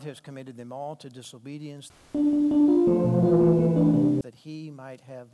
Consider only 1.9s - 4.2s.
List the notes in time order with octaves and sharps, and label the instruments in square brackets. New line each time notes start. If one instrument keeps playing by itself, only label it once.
[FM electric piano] D4
D4
D4
F4
[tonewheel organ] F3 [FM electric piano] A3
[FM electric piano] B2
[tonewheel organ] E3 [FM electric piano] F4
[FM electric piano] A3
[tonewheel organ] E3 [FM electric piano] A3
[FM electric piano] D4
[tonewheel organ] C3 [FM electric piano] D4